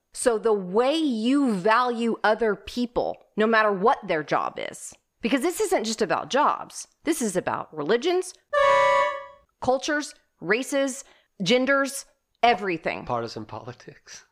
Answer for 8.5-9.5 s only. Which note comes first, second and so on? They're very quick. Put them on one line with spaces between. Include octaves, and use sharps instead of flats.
D5 C#5 C#6 B5